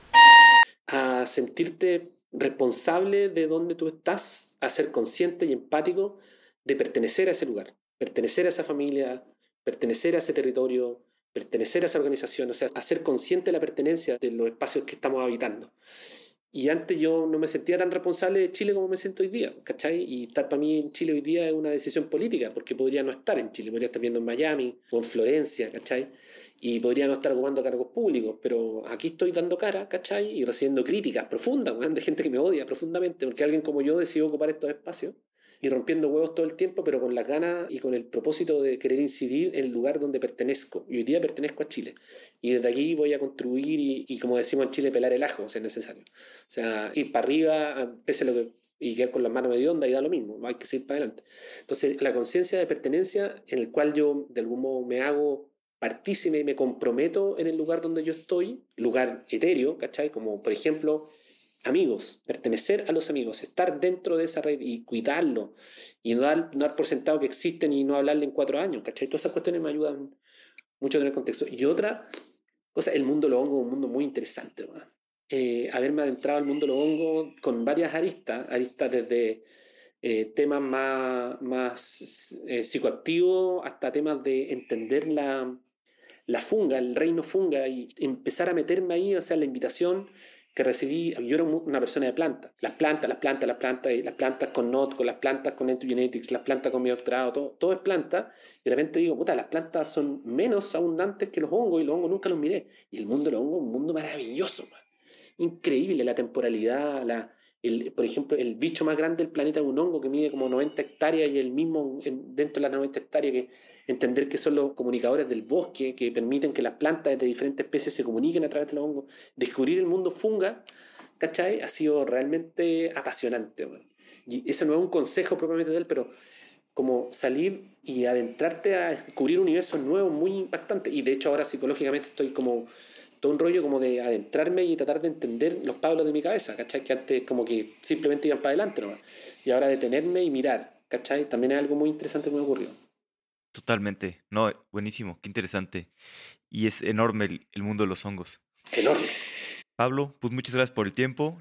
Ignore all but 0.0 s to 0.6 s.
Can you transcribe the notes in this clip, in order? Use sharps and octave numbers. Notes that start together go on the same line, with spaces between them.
A#5